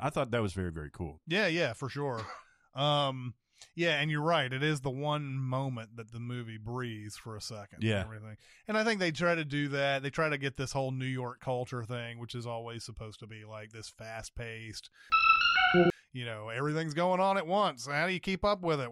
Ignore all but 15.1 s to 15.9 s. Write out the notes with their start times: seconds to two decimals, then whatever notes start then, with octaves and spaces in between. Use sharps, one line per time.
15.12 E6
15.41 F6
15.56 F#5
15.74 F3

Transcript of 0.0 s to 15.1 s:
I thought that was very, very cool. Yeah, yeah, for sure. Um, yeah, and you're right. It is the one moment that the movie breathes for a second. Yeah. and everything. And I think they try to do that. They try to get this whole New York culture thing, which is always supposed to be like this fast paced.